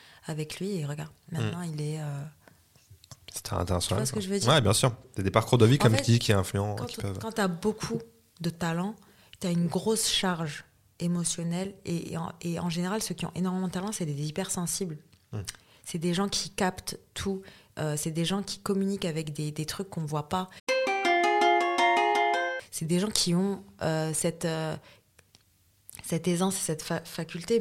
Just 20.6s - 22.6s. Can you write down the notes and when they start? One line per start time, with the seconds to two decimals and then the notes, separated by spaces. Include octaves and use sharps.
20.68 C5
20.87 G4
21.05 F4
21.24 G#4
21.41 F4
21.60 C#5
21.78 F4 A#5
21.97 G#4
22.15 F4
22.34 C5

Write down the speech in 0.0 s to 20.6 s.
avec lui et regarde, maintenant il est... euh, C'était intéressant. Tu vois ce que je veux dire? Ouais, bien sûr. C'est des parcours de vie, En comme fait, tu dis, qui quand qui peuvent... quand tu as beaucoup de talent, tu as une grosse charge émotionnelle. Et, et en, et en général, ceux qui ont énormément de talent, c'est des hypersensibles. Mm. C'est des gens qui captent tout. Euh, c'est des gens qui communiquent avec des, des trucs qu'on ne voit pas.